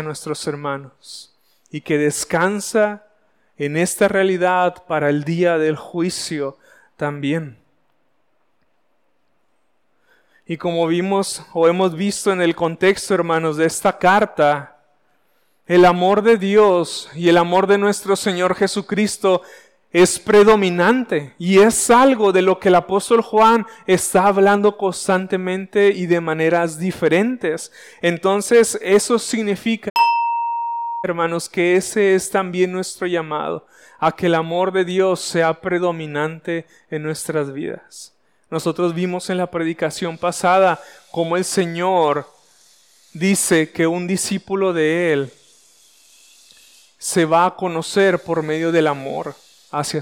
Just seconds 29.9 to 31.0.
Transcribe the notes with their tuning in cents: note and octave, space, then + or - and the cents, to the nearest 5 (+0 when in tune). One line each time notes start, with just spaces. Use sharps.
A#5 +5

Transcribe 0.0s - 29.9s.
nuestros hermanos y que descansa en esta realidad para el día del juicio también. Y como vimos o hemos visto en el contexto, hermanos, de esta carta, el amor de Dios y el amor de nuestro Señor Jesucristo es predominante y es algo de lo que el apóstol Juan está hablando constantemente y de maneras diferentes. Entonces eso significa,